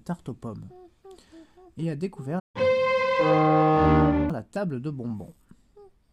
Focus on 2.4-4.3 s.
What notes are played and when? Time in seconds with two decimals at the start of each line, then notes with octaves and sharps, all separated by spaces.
2.58 C5
3.21 D#3
3.74 D#2 D4